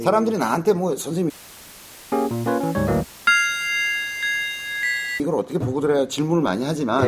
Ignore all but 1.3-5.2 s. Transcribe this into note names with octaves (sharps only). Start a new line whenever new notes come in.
A#3 C#4 G4 G#4
A#2
A#3 C#4 F4 B4 C#5
E3 C#4
D2 G#2 G3 C#5
A1 D2 E3 F#3 A#3 D#5
F6 G#6 C7 F7
G#6
B6